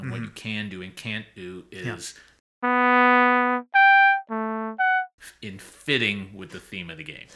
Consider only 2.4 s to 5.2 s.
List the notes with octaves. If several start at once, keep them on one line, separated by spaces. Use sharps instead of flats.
B3
G5
A3
F#5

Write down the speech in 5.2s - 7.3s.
in fitting with the theme of the game.